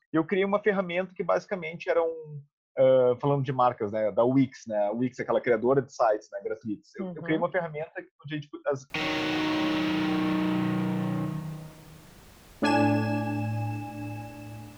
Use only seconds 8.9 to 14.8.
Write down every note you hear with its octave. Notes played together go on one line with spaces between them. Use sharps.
D#3 F#3
A2 D4 G#5 E7